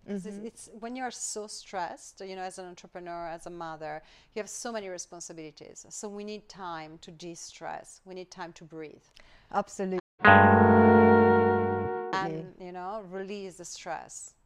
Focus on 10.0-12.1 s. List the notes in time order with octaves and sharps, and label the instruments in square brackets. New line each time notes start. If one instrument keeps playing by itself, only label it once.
[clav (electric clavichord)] G2 G#3 [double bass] A3 [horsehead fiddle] F#4 A#4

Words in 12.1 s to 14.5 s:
and you know release the stress.